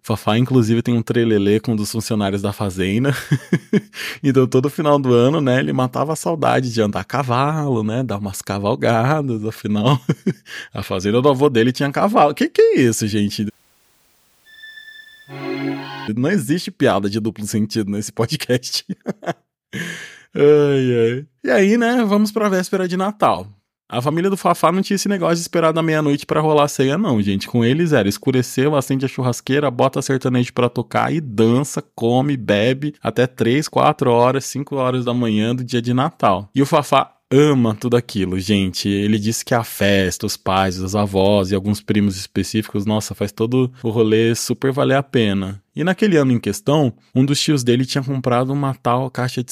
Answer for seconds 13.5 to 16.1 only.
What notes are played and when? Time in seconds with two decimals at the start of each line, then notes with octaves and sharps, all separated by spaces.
14.43 A6
15.26 C#3 C#4 E4 F#4 G#5 C7
15.74 G#5 A#5 C6 F#6 G6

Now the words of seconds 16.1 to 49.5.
Não existe piada de duplo sentido nesse podcast. Ai, ai. E aí, né, vamos pra véspera de Natal. A família do Fafá não tinha esse negócio de esperar da meia-noite para rolar a ceia, não, gente. Com eles era escureceu, acende a churrasqueira, bota a sertanejo para tocar e dança, come, bebe até 3, 4 horas, 5 horas da manhã do dia de Natal. E o Fafá ama tudo aquilo, gente. Ele disse que a festa, os pais, os avós e alguns primos específicos, nossa, faz todo o rolê super valer a pena. E naquele ano em questão, um dos tios dele tinha comprado uma tal caixa de